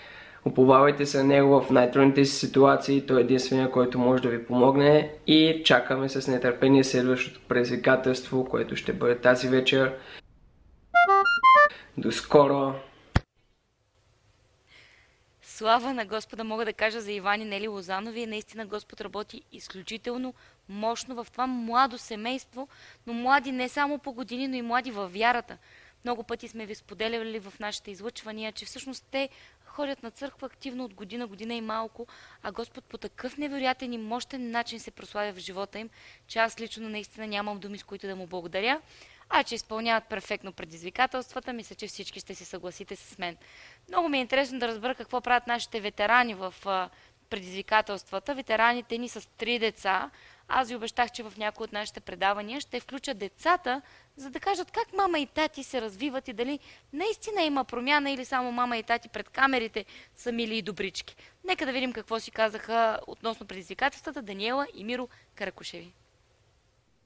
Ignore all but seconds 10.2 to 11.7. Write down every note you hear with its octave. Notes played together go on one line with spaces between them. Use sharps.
F5
G4
F6
C6
D5